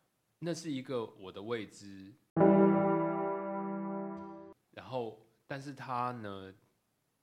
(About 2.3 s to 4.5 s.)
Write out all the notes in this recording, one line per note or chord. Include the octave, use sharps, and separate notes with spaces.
E3 G3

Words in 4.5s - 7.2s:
然后但是它呢，